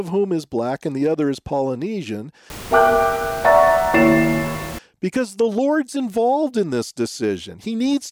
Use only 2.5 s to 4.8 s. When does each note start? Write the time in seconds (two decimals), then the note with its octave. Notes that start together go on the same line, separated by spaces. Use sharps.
2.71 A#4 E5 G5 D6 F#6 G6
3.44 D5 E5 F#5 A#5 C#6 A6
3.93 D#2 E4 C#5 A6 C7 E7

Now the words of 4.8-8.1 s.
because the Lord's involved in this decision. He needs